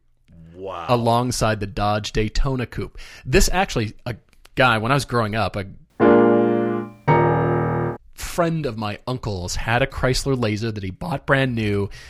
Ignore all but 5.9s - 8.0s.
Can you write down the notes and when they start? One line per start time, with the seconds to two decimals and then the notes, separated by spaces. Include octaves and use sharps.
6.00 A#2 G#3 A#3 D4
7.08 D#1 A#1 A#5 C#7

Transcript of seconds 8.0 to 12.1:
friend of my uncle's had a Chrysler Laser that he bought brand new.